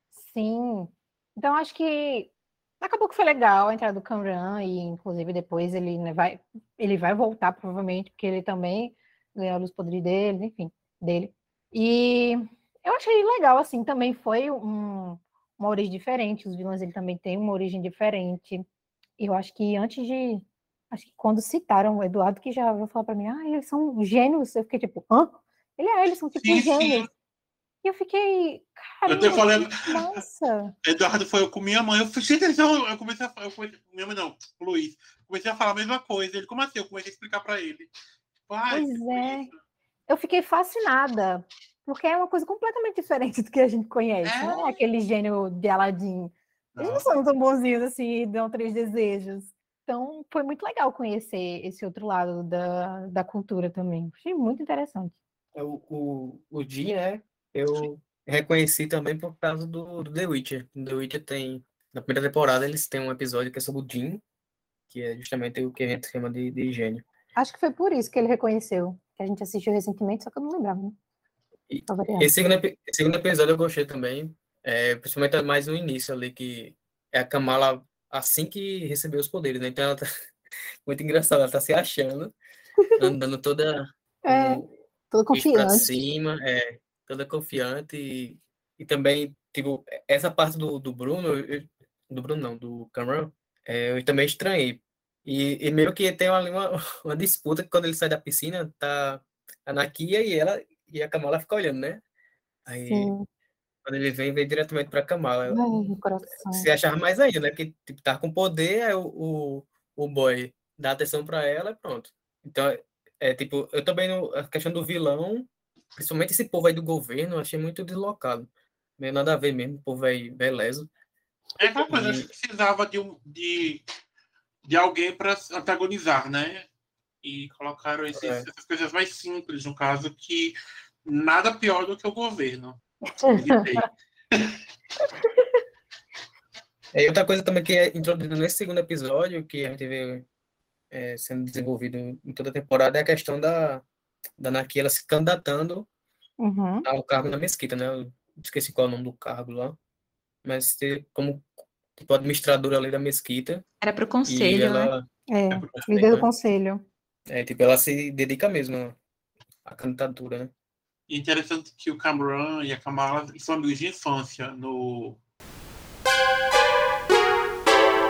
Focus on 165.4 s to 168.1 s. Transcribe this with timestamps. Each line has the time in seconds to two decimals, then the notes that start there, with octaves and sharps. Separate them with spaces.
166.06 C5 G5 F#6 G#6
166.51 B4 C5 D5 G#5 B5
167.10 F#4 G#4 A#4
167.66 E4 G4 A4 C5 C#5 B5